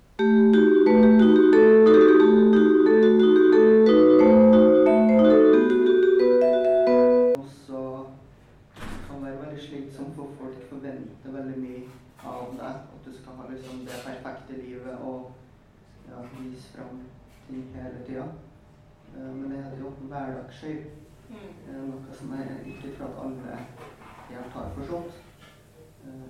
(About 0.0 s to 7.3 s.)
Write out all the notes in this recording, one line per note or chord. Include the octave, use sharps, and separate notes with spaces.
A3 G4
D#4 F#4 G4
A3 B4
G4
D#4 F#4
G4
A3 A4
D#4 F#4 A4
G4
F#4
G4
A3 G4
D#4 F#4 G4
A3 A4
F#4
D#4 F#4
G4
A3 A4
D#4 F#4 B4
A3 C5
D#4 F#4
A3 E5
C5
D#4
F#4
A4
B3 G4
F#4
F#4 G4
G4
B3 B4
E5
F#4
E5
B3 B4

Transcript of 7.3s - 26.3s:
også kan være veldig slitsomt for folk forventer veldig mye av deg. At du skal ha liksom det perfekte livet og ja, vise fram ting hele tida. Men det heter jo hverdagsskøyt. Mm. Er noe som jeg ikke tror at alle helt har forstått. Eh,